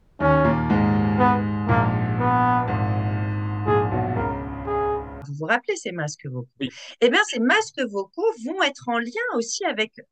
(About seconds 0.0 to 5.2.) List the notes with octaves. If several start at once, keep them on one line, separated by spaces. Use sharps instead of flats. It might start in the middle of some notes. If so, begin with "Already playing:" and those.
D#2 D#3 C#4
A#2 A#3
G#2 G#3
B3
A#1 A#2 A#3
B3
G#1 G#2
A#1 A#2 G#4
B1 B2
C#2 C#3 A#4
G#4